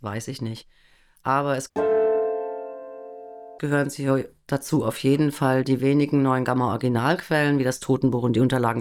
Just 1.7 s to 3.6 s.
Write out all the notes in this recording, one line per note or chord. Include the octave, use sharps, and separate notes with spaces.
A4 C5 E5 F5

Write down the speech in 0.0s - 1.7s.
weiß ich nicht. Aber es